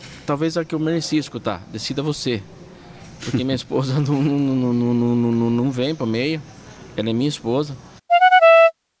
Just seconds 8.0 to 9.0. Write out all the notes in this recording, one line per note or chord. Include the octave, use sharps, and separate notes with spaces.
F5
F#5
F#5
E5